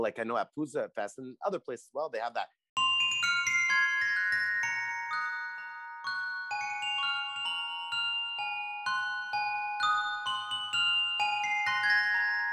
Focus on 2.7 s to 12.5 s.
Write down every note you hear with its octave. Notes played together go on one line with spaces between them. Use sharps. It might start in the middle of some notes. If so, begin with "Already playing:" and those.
C6 F7
D#7
D#7
F6 C#7
C7
C6 G#6
A#6
F#6
A#6
A#5 C#7
D#6 F#6
A#5
C#6 F#6
G#5 D#7
C#7
D#7
F7
C#6 F6
F7
A#5 F#7
F6 F7
G#5
C6 F#6
G#5
D#6 F#6
C6 F#7
F#7
F6 F7
G#5 D#7
C7
C6 F#6 A#6
G#6
A#6
A#5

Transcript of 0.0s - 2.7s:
Like I know at Pouzza Fest and other places as well, they have that